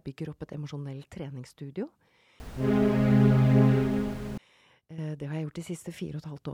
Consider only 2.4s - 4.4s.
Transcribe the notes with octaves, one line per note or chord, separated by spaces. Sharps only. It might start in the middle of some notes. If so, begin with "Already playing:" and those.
C3 G#3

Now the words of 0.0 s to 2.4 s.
bygger opp et emosjonelt treningsstudio.